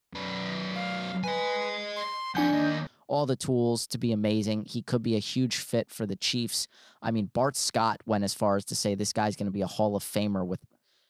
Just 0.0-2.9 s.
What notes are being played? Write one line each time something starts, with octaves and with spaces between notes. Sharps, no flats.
F#2 B4
F5
B4 D#5 G#5
C6
F2 D4 F#5 G#5 G6
D#2 D#5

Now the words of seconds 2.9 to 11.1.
all the tools to be amazing. He could be a huge fit for the chiefs. I mean bart scott went as far as to say this guy's going to be a hall of famer with